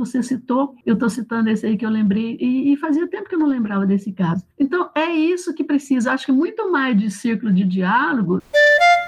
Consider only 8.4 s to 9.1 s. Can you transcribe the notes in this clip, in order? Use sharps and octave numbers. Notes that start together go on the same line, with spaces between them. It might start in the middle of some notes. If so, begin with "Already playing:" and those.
D5
F5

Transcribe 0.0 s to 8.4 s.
você citou, eu estou citando esse aí que eu lembrei, e, e, fazia tempo que eu não lembrava desse caso. Então, é isso que precisa, acho que muito mais de círculo de diálogo